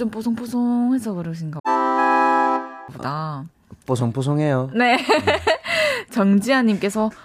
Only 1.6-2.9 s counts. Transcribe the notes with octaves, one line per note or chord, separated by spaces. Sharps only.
C4 E4 G4 A5
G#5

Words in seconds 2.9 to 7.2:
보다. 뽀송뽀송해요. 네. 정지아님께서,